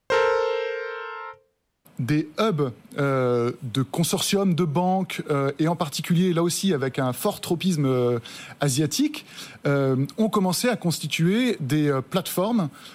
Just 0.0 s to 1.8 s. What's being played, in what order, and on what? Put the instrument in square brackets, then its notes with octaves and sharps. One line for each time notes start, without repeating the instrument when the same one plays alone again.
[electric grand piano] A4 A#4 C5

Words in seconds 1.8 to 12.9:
des hubs euh, de consortiums de banques, euh, et en particulier là aussi avec un fort tropisme euh, asiatique, ont commencé à constituer des plateformes